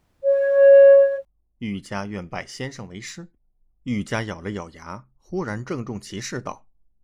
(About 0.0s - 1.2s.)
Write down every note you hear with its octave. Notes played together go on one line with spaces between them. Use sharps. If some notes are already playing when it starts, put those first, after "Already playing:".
C#5